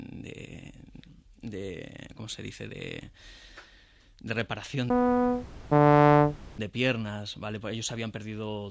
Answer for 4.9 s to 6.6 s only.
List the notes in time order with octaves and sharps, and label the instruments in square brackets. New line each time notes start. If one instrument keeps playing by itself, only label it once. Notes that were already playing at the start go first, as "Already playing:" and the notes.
Already playing: [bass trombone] B3
D3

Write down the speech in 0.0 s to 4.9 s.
de, de ¿cómo se dice?, de de reparación